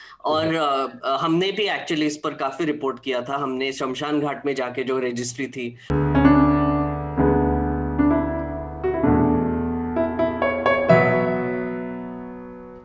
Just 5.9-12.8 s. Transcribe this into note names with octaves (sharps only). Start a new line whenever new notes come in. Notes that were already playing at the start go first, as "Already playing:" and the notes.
Already playing: D2 D3 G#3 B3
C#4
D4
D2 D3 G#3 B3
D4
E4
F#4
E4
E2 B2 A3 D4
E4
E4
C#5
C#5
B2 F#3 B3 E5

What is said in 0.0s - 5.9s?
और आ, हमने भी एक्चुअली इस पर काफ़ी रिपोर्ट किया था। हमने शमशान घाट में जाके जो रजिस्ट्री थी